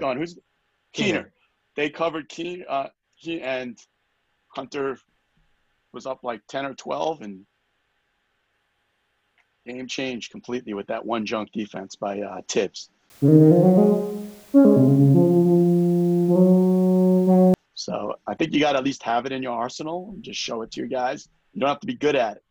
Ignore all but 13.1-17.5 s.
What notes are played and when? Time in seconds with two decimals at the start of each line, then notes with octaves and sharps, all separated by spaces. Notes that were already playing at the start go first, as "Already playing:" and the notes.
13.22 C#3
13.28 D#3
13.40 D#3
13.51 F3
13.63 F#3
13.77 G#3
14.54 C#4
14.65 G#3
14.76 C3
14.88 C#3
14.98 C#3
15.14 F3
15.29 F3
15.45 F3
16.28 F3
16.35 F#3
17.27 F#3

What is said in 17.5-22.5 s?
So I think you got to at least have it in your arsenal and just show it to your guys. You don't have to be good at it.